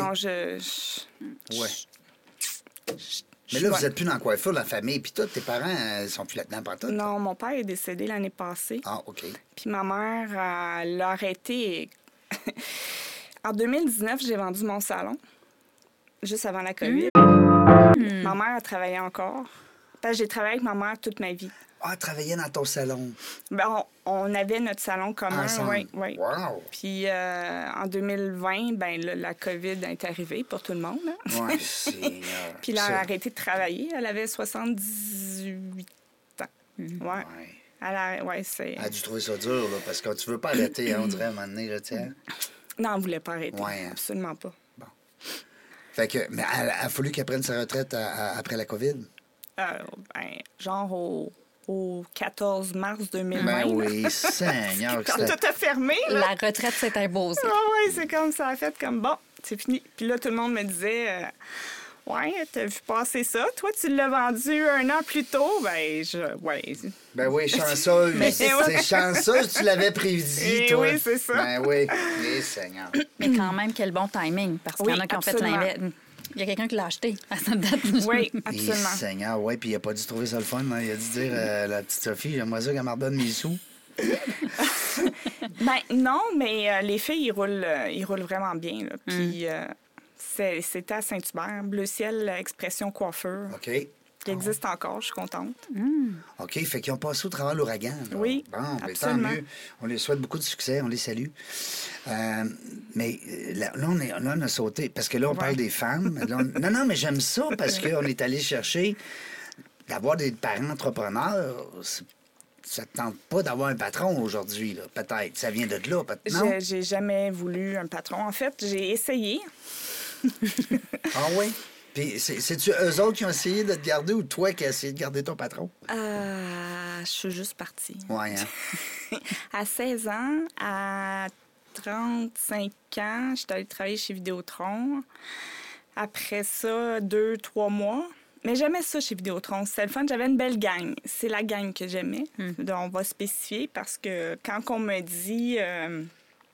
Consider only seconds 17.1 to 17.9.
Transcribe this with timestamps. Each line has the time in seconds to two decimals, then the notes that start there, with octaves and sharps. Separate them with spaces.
17.15 G2 D3 F3 D#6
17.67 A2 F3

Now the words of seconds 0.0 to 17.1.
Non, je... je- Ouais. je Mais là, vous êtes plus dans la coiffure, la famille, puis tout. Tes parents, euh, sont plus là-dedans, pas tout. Non, mon père est décédé l'année passée. Ah, OK. Puis ma mère, l'a arrêté. en 2019, j'ai vendu mon salon, juste avant la COVID.